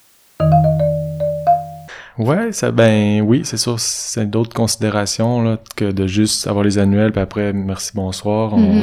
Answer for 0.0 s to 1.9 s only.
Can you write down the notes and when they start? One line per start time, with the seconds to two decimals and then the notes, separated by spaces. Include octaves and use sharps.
0.40 F2 D#3 D#5
0.52 F5
0.64 D#5
0.80 D5
1.20 D5
1.47 F5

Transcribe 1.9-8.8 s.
Ouais, ça ben oui, c'est sûr, c'est d'autres considérations là, que de juste avoir les annuels puis après merci bonsoir, on Mhm.